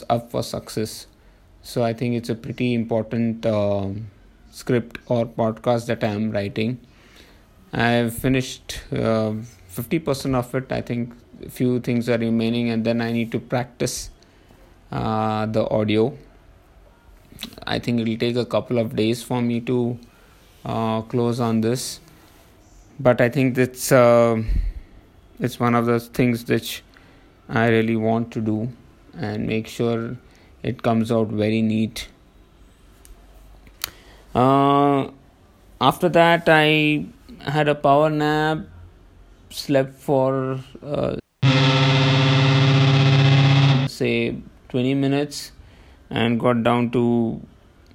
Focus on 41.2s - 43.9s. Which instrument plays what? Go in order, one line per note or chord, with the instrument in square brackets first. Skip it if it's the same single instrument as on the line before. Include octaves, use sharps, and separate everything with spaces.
[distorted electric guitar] C#3 C4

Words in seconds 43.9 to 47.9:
say 20 minutes, and got down to